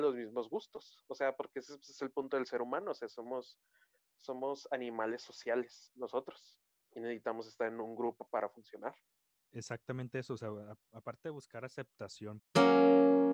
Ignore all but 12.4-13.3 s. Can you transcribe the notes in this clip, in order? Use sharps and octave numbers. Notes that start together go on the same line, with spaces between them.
F#3 A#3 C#4